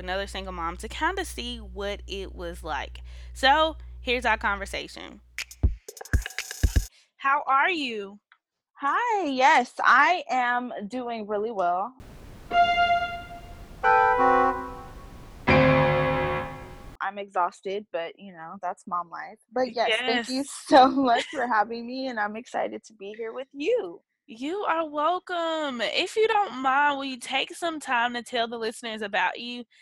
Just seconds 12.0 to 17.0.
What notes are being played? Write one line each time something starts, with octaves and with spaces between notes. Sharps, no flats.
F5
A4 B4 G5
C4 F#4
G#1 D2 C4 D7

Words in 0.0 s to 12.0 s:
another single mom to kind of see what it was like. So here's our conversation. How are you? Hi, yes, I am doing really well.